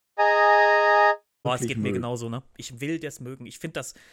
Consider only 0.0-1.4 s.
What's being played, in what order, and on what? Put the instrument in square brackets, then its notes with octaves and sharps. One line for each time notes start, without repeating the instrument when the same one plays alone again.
[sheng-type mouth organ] G#4 D#5 G#5 A#5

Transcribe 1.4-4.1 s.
Boah, es geht mögen. mir genauso, ne? Ich will das mögen. Ich finde, das